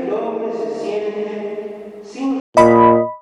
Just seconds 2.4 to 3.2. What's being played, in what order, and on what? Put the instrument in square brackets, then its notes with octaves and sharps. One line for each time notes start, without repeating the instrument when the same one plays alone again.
[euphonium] A#2 [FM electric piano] D#5 B5